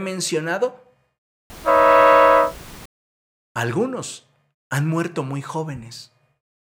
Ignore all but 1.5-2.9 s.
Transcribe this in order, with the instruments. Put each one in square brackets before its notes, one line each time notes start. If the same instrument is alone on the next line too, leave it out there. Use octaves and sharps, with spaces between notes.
[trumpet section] D#4 B4 C#5 E5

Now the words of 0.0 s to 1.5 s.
mencionado,